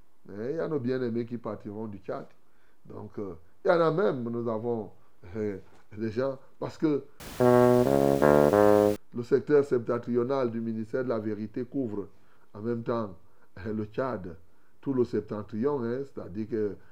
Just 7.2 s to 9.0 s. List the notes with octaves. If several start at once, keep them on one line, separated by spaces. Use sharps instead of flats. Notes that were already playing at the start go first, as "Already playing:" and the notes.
B2
C#2
D2
G#2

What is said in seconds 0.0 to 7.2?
hein, il y a nos bien-aimés qui partiront du Tchad. Donc, il y en a même, nous avons des gens, parce que